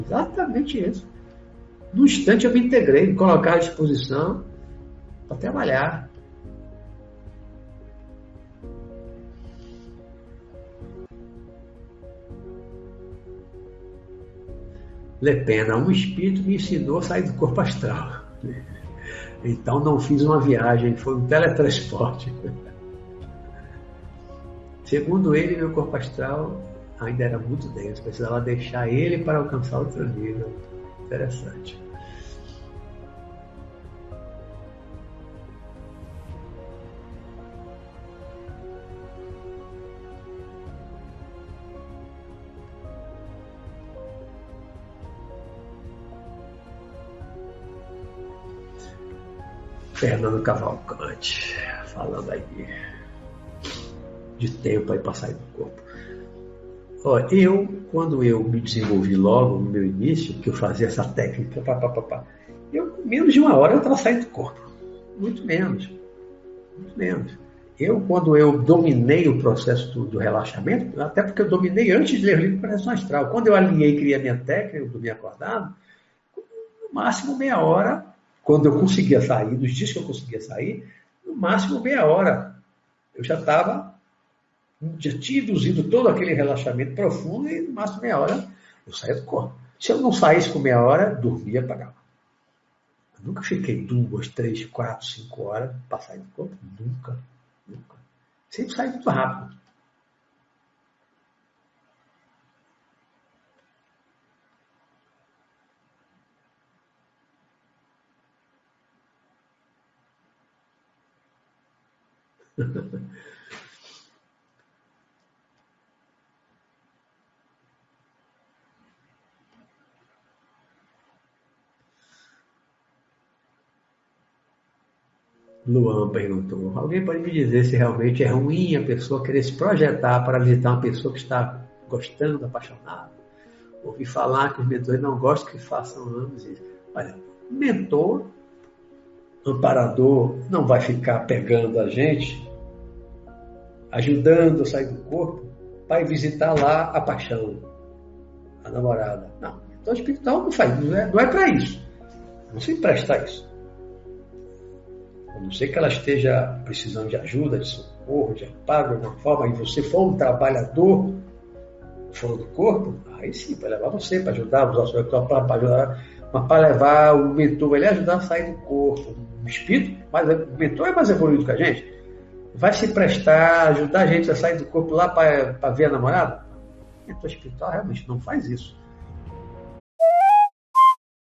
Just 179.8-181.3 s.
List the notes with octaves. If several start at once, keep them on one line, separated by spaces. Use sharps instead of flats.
E5
F5
G5
G#5
C6